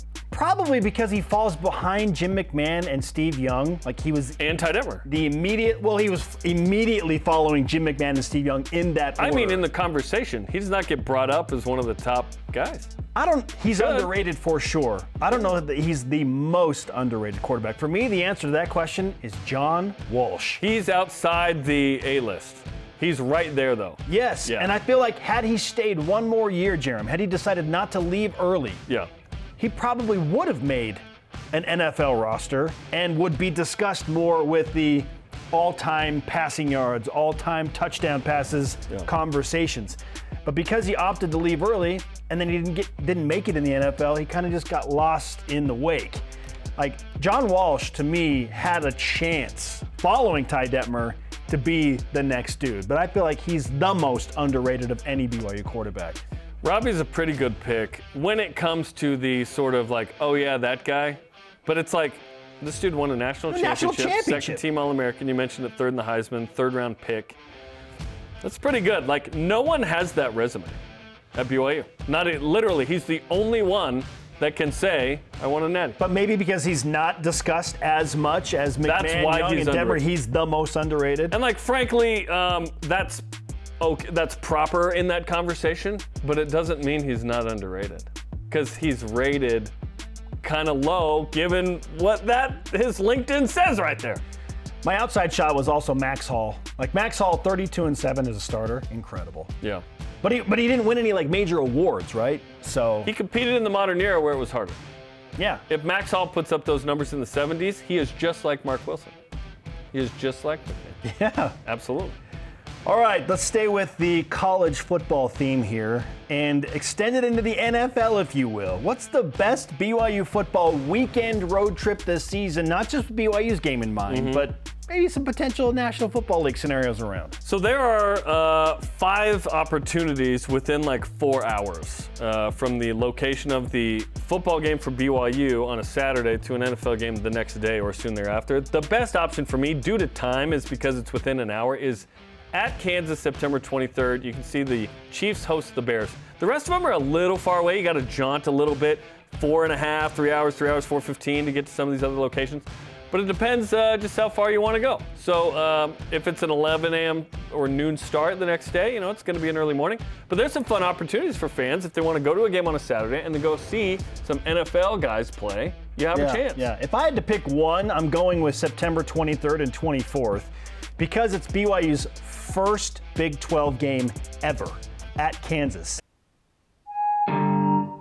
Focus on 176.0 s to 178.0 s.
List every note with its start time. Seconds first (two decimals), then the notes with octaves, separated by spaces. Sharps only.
176.87 G#5
177.28 G2 D3 G3 A#5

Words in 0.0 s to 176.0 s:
Probably because he falls behind Jim McMahon and Steve Young. Like he was And Ty Detmer. the immediate. Well, he was immediately following Jim McMahon and Steve Young in that. I mean, in the conversation, he does not get brought up as one of the top guys. I don't. He's Good. underrated for sure. I don't know that he's the most underrated quarterback. For me, the answer to that question is John Walsh. He's outside the A list. He's right there, though. Yes, Yeah. and I feel like had he stayed one more year, Jarom, had he decided not to leave early, Yeah. He probably would have made an NFL roster and would be discussed more with the all-time passing yards, all-time touchdown passes Yeah. conversations. But because he opted to leave early and then he didn't get didn't make it in the NFL, he kind of just got lost in the wake. Like John Walsh to me had a chance following Ty Detmer to be the next dude, but I feel like he's the most underrated of any BYU quarterback. Robbie's a pretty good pick when it comes to the sort of like, oh yeah, that guy. But it's like, this dude won a national A championship, national championship. second team All American. You mentioned it, third in the Heisman, third round pick. That's pretty good. Like, no one has that resume at BYU. Not literally, he's the only one that can say, I won a natty. But maybe because he's not discussed as much as McMahon, That's why Young, he's and Denver, underrated. he's the most underrated. And like, frankly, um, that's okay. That's proper in that conversation, but it doesn't mean he's not underrated because he's rated kind of low given what that his LinkedIn says right there. My outside shot was also Max Hall. Like Max Hall, 32 and 7 as a starter, incredible. Yeah, But he, but he didn't win any like major awards, right? So he competed in the modern era where it was harder. yeah, If Max Hall puts up those numbers in the 70s, he is just like Marc Wilson. He is just like McMahon. yeah. Absolutely. All right, let's stay with the college football theme here and extend it into the NFL, if you will. What's the best BYU football weekend road trip this season? Not just BYU's game in mind, but maybe some potential National Football League scenarios around. So there are uh, five opportunities within like four hours uh, from the location of the football game for BYU on a Saturday to an NFL game the next day or soon thereafter. The best option for me, due to time, is because it's within an hour, is at Kansas September 23rd. You can see the Chiefs host the Bears. The rest of them are a little far away. You got to jaunt a little bit. Four and a half, three hours, three hours, 4:15 to get to some of these other locations. But it depends uh, just how far you want to go. So um, if it's an 11 a.m. or noon start the next day, you know it's going to be an early morning. But there's some fun opportunities for fans if they want to go to a game on a Saturday and then go see some NFL guys play. You have a chance. Yeah, if I had to pick one, I'm going with September 23rd and 24th because it's BYU's first Big 12 game ever at Kansas.